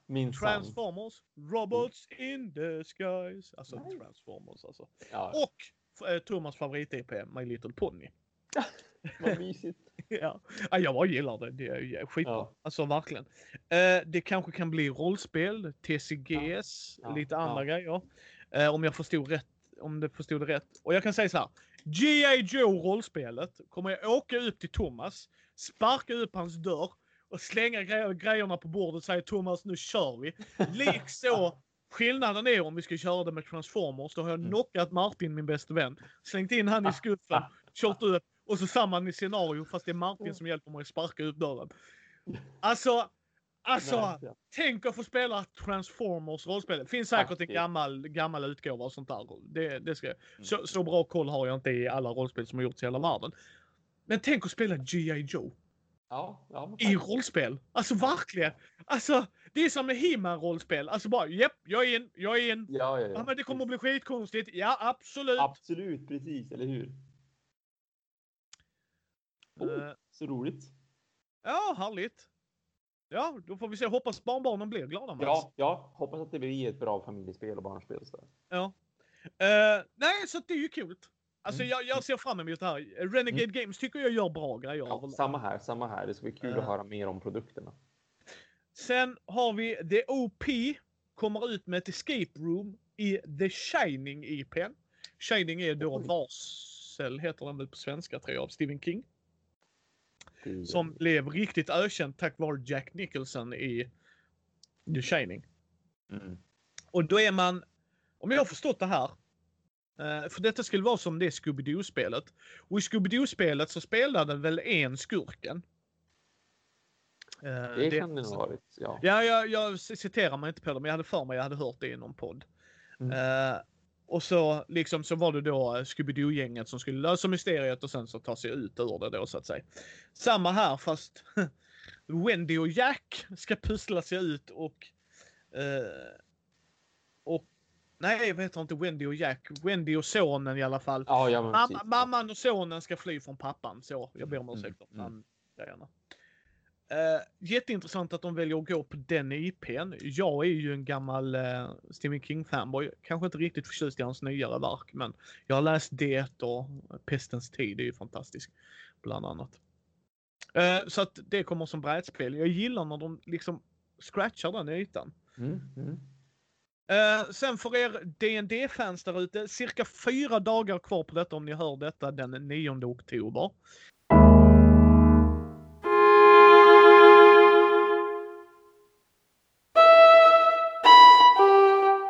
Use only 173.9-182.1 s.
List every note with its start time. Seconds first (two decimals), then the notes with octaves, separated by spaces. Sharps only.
174.10 D#2 G#3 E5 B5
175.88 F4 G#4
179.77 E5
180.84 B5
181.37 G4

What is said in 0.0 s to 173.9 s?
Minsann. Transformers, Robots in the Skies. Alltså Nej. Transformers alltså. Ja, Och Thomas favorit-IP, My Little Pony. vad mysigt. ja. ja, jag bara gillar det. Det är skitbra. Ja. Alltså verkligen. Eh, det kanske kan bli rollspel, TCGs, Ja. Ja. lite andra grejer. Eh, om jag förstod rätt. Om det förstod det rätt. Och jag kan säga så här. G.I. Joe rollspelet kommer jag åka upp till Thomas, sparka upp hans dörr och slänga gre grejerna på bordet och säga Thomas nu kör vi. Likså skillnaden är om vi ska köra det med Transformers. Då har jag Mm. knockat Martin, min bästa vän. Slängt in han i skuffen, kört ut och så samma scenario fast det är Martin som hjälper mig att sparka upp dörren. Alltså, alltså. Nej, ja. Tänk att få spela Transformers rollspel. Det finns säkert en Faktiskt. gammal, gammal utgåva och sånt där. Det, det ska, Mm. så, så bra koll har jag inte i alla rollspel som har gjorts i hela världen. Men tänk att spela G.I. Joe Ja, ja, i rollspel. Alltså verkligen. Alltså, det är som med He-Man rollspel. Alltså bara, japp, jag är in, jag är in. Ja, ja, Ja, ja. men det kommer att bli skitkonstigt. Ja, absolut. Absolut, precis, eller hur? Oh, Eh, så roligt. ja, härligt. Ja, då får vi se. Hoppas barnbarnen blir glada. Mats. Ja, ja, hoppas att det blir ett bra familjespel och barnspel. sådär. Ja. Eh, nej, så det är ju kul. Alltså Mm. jag, jag ser fram emot det här. Renegade Games tycker jag gör bra grejer. Ja, samma här, samma här. Det ska bli kul Eh. att höra mer om produkterna. Sen har vi The OP. Kommer ut med ett escape room i The Shining IPn. Shining är då Oj. Varsel, heter den väl på svenska tror jag, av Stephen King. Det- Som blev riktigt ökänd tack vare Jack Nicholson i The Shining. Mm. Och då är man, om jag har förstått det här, för detta skulle vara som det Scooby-Doo-spelet. Och i Scooby-Doo-spelet så spelade väl en skurken. Eh, Det kan det nog ha varit. Ja. Ja, jag, jag citerar mig inte på det, men jag hade för mig jag hade hört det i någon podd. Mm. Eh, och så liksom så var det då eh, Scooby-Doo-gänget som skulle lösa mysteriet och sen så ta sig ut ur det då så att säga. Samma här fast Wendy och Jack ska pussla sig ut och eh, och Nej, vad heter inte Wendy och Jack? Wendy och sonen i alla fall. Ja, ja, Mamma, mamman och sonen ska fly från pappan. Så, jag ber om Mm, ursäkt för mm. Uh, jätteintressant att de väljer att gå på den IPn. Jag är ju en gammal uh, Stephen King-fanboy. Kanske inte riktigt förtjust i hans nyare verk, men jag har läst det och Pestens tid. Det är ju fantastiskt. Bland annat. Eh, så att det kommer som brädspel. Jag gillar när de liksom scratchar den ytan. Mm, mm. Eh, sen för er dd fans där ute, cirka fyra dagar kvar på detta om ni hör detta den 9 oktober.